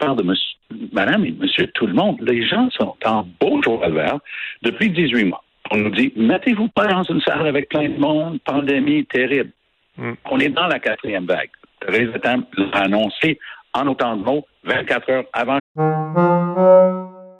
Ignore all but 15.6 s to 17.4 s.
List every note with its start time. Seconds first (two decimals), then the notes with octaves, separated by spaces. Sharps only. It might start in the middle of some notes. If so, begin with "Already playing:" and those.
15.78 D#3
16.16 F3
16.54 F#3